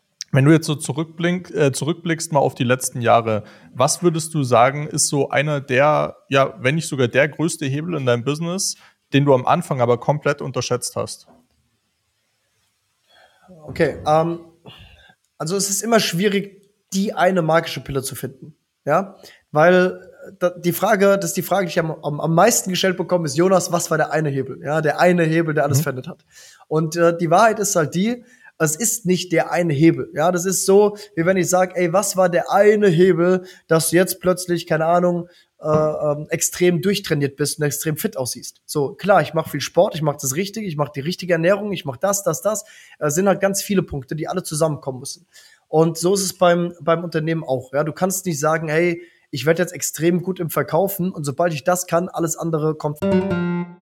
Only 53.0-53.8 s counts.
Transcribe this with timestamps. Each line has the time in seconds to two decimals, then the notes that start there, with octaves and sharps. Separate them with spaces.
53.02 G3
53.11 F#3
53.21 G3
53.30 F3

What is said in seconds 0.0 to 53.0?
wenn du jetzt so zurückblick, äh, zurückblickst mal auf die letzten Jahre, was würdest du sagen, ist so einer der, ja, wenn nicht sogar der größte Hebel in deinem Business, den du am Anfang aber komplett unterschätzt hast? Okay, ähm, also es ist immer schwierig, die eine magische Pille zu finden, ja, weil die Frage, das ist die Frage, die ich am, am, am meisten gestellt bekomme, ist Jonas, was war der eine Hebel? Ja, der eine Hebel, der alles mhm. verändert hat. Und äh, die Wahrheit ist halt die, es ist nicht der eine Hebel. Ja, das ist so, wie wenn ich sage, ey, was war der eine Hebel, dass du jetzt plötzlich, keine Ahnung, äh, ähm, extrem durchtrainiert bist und extrem fit aussiehst. So, klar, ich mache viel Sport, ich mache das richtig, ich mache die richtige Ernährung, ich mache das, das, das. Es sind halt ganz viele Punkte, die alle zusammenkommen müssen. Und so ist es beim, beim Unternehmen auch. Ja, du kannst nicht sagen, hey, ich werde jetzt extrem gut im Verkaufen und sobald ich das kann, alles andere kommt